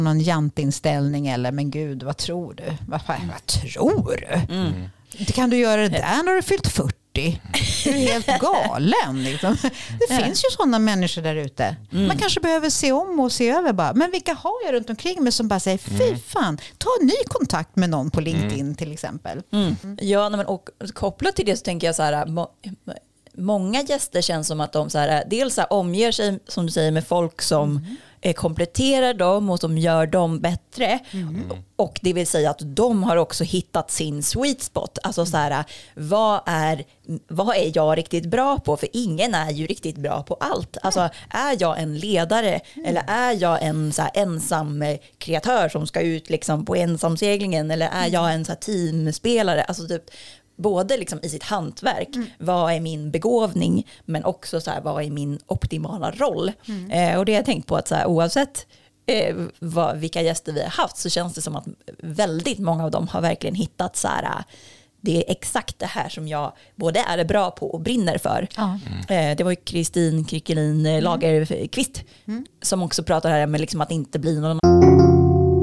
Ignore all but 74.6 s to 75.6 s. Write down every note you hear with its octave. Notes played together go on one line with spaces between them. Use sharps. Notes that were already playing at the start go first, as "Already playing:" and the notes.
F2 F4
C#3 F#4
F2 F4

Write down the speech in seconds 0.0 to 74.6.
någon jantinställning eller men gud, vad tror du? Vad, vad tror du? Det kan du göra det där när du fyllt 40? Du är helt galen. Liksom. Det finns ju sådana människor där ute. Man kanske behöver se om och se över bara. Men vilka har jag runt omkring mig som bara säger, fy fan, ta ny kontakt med någon på LinkedIn till exempel. Ja, nej, men, och kopplat till det så tänker jag så här, många gäster känns som att de så här, dels så här, omger sig, som du säger, med folk som eh, kompletterar dem och som gör dem bättre. Och det vill säga att de har också hittat sin sweet spot. Alltså så här, vad är, vad är jag riktigt bra på? För ingen är ju riktigt bra på allt. Alltså är jag en ledare eller är jag en så här, ensam eh, kreatör som ska ut liksom, på ensamseglingen eller är jag en så här, teamspelare? Alltså typ, både liksom i sitt hantverk, vad är min begåvning, men också så här, vad är min optimala roll? Eh, och det har jag tänkt på att så här, oavsett eh, vad, vilka gäster vi har haft så känns det som att väldigt många av dem har verkligen hittat så här, det är exakt det här som jag både är bra på och brinner för. Ja. Eh, det var ju Kristin Krickelin eh, Lagerqvist som också pratade här med liksom att inte bli någon